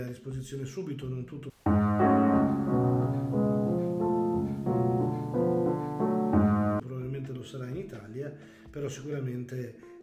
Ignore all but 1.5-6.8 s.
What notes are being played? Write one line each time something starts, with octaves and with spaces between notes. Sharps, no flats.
G#2
F#3 A3 C#4 F#4
C#2
B2 F#3 C#4
C#3
G#3 B3
F3
A3 F4 A4
C#2
B2 F#3 A3 F4
D3
F3 B3
D3
F#3 A3
G#2